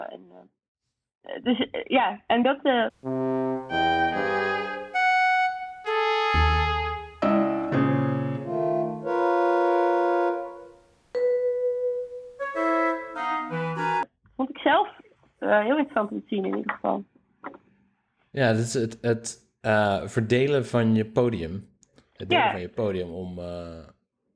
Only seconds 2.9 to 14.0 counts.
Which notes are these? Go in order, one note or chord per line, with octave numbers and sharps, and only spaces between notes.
C3
E2 D#5 G5
G2 G#4 C5
F#5
G#4 A4
D#2
C#2 D4 E4 D5 D#5 E6
A#2 C#3 C#4 G#4 C5
D#3 A3 F4
F4 A#4 B4 C#5
B4
C#5
E4 A4 C5 C#5 E5
B3 D#4 F5
E3 B4
D4 F#4 A#4 B4 G#5 A#5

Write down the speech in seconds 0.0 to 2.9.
En, dus ja, en dat